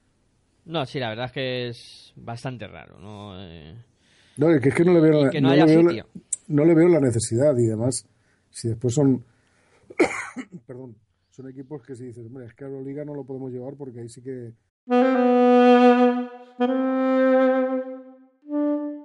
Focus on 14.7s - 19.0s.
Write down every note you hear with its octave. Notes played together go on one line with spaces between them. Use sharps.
B3
C4
B3
B3
C4
D4